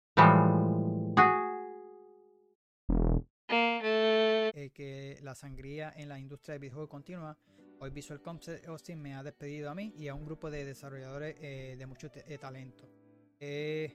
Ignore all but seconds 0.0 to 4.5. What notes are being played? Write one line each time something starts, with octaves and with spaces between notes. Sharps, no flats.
A2 E3 F3 G3 G#3
F#4 G#4
E1
A#3
A3